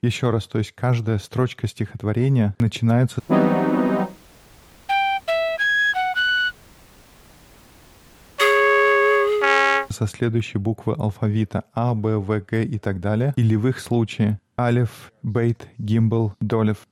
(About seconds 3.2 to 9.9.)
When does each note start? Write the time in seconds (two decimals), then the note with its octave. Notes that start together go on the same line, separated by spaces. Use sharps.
3.29 E3 F#3 G3 B3 C4 D#4
4.89 G5
5.28 E5
5.59 G#6
5.95 F#5
6.15 F#6
8.40 G#4 C#5
9.42 C#4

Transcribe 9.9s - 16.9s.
со следующей буквы алфавита А, Б, В, Г и так далее. Или в их случае Алиф, Бейт, Гимбл, Долев.